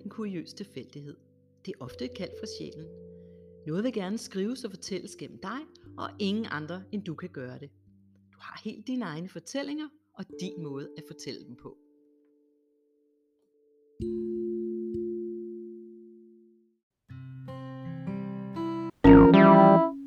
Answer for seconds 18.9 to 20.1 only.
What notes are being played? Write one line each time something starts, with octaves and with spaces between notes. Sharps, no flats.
G#1 E2 F3 C#4 A#4
G3 E4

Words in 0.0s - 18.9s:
en kuriøs tilfældighed. Det er ofte et kald fra sjælen. Noget vil gerne skrives og fortælles gennem dig, og ingen andre end du kan gøre det. Du har helt dine egne fortællinger og din måde at fortælle dem på.